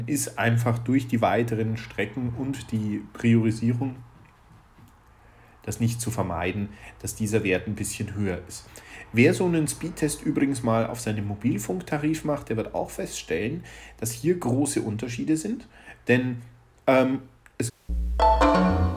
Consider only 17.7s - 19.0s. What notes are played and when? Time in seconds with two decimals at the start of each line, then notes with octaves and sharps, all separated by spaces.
17.89 A#1
18.20 E5 A5
18.41 D4 E4 C5
18.54 D#3 F#3 F#4 C#5
18.70 F2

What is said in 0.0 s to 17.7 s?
ist einfach durch die weiteren Strecken und die Priorisierung das nicht zu vermeiden, dass dieser Wert ein bisschen höher ist. Wer so einen Speedtest übrigens mal auf seinem Mobilfunktarif macht, der wird auch feststellen, dass hier große Unterschiede sind. Denn ähm, es